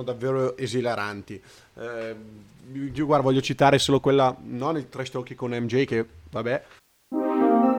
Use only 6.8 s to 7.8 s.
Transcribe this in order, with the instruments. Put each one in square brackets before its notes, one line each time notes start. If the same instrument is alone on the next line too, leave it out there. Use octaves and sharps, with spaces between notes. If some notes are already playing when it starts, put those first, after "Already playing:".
[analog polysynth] C4 D#4 G4
[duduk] A#3
[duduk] C4 [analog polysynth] E6